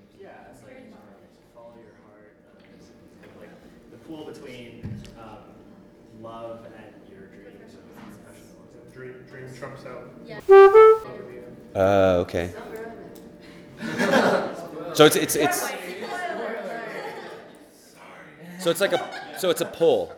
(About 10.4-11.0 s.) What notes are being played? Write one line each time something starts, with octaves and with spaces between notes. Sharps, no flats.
G4
A4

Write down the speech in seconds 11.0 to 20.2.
love at the end. Uh, okay. So it's it's it's so it's like a so it's a pull.